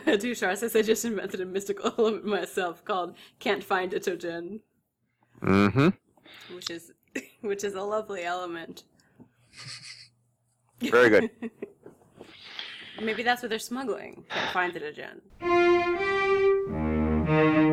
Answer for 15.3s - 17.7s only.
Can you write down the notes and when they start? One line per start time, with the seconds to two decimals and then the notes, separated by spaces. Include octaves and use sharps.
15.45 F4
15.96 G4
16.70 D#2
17.27 D#3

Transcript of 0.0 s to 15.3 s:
Dushar says I just invented a mystical element myself called "Can't Find It Ogen," Mm-hmm. which is which is a lovely element. Very good. Maybe that's what they're smuggling. Can't find it